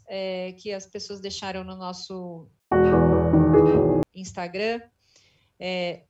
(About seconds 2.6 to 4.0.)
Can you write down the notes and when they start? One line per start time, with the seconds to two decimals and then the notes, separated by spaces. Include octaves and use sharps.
2.71 E1 F#4
2.92 E2
3.12 E2
3.33 D#3
3.53 E3 G#4
3.74 B1